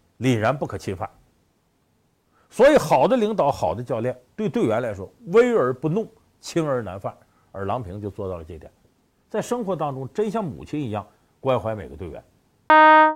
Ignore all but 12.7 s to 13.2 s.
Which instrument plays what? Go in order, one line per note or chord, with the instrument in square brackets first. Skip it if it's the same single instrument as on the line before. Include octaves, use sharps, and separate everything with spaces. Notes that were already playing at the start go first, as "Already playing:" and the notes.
Already playing: [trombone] D#4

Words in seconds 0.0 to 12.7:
凛然不可侵犯。所以，好的领导，好的教练，对队员来说，威而不怒，轻而难犯，而郎平就做到了这点，在生活当中真像母亲一样关怀每个队员。